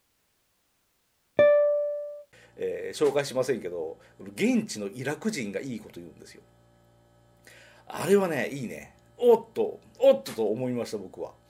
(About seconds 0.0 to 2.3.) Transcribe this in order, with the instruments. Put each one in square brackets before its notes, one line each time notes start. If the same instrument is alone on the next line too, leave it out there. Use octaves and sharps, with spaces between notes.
[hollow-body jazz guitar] D5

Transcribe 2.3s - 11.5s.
えー紹介しませんけど現地のイラク人がいいこと言うんですよ。あれはねいいね。おっとおっとと思いました僕は。